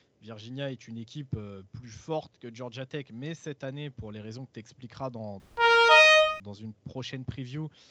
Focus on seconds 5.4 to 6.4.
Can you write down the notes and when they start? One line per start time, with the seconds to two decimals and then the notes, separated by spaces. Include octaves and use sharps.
5.59 A#4
5.90 D#5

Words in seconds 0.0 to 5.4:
Virginia est une équipe plus forte que Georgia Tech, mais cette année, pour les raisons que tu expliqueras dans,